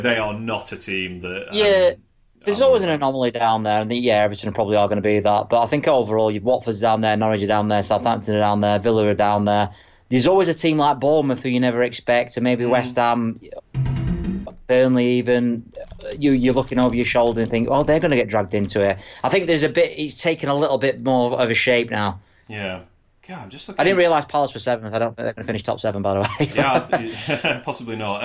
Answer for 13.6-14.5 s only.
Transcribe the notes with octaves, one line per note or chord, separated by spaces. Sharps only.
C3
C#3
E3
F3
G3